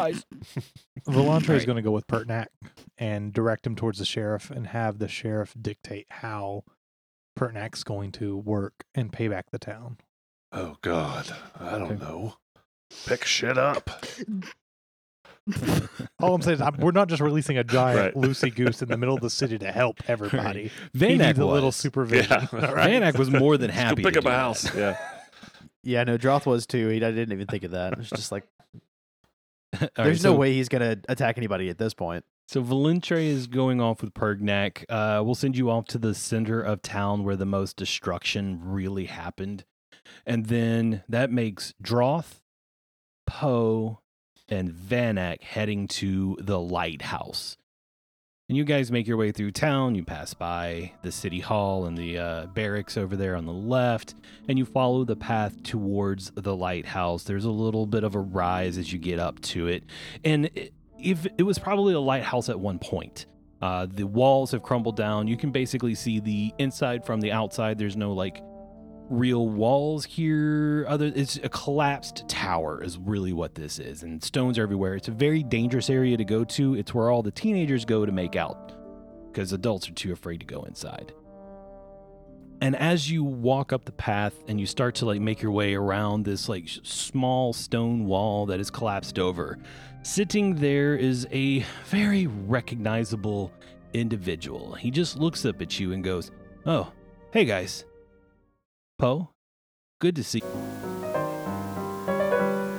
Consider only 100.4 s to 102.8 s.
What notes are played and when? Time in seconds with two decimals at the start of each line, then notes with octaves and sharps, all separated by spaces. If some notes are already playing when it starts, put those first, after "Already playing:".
Already playing: G#1 F#3 B4 C#5 E5
100.54 G#1
100.83 F#3
101.03 D#5
101.14 D#3 C5 D5
101.46 G2
101.76 G3
102.08 G3 C#5
102.20 D5
102.31 B4 C#5
102.39 G3